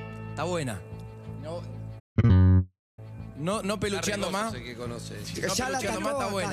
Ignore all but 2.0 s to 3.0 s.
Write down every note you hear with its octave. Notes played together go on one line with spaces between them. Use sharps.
G#2
A#2
F#2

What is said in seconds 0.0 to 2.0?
Está buena. No,